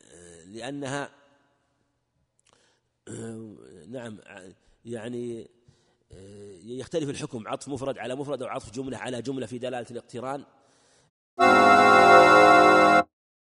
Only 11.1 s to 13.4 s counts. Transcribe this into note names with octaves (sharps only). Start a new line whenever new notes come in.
E2 G#2 C4 F#4 F5 E6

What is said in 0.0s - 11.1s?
آه، لأنها آه، نعم يعني يختلف الحكم. عطف مفرد على مفرد أو عطف جملة على جملة في دلالة الاقتران.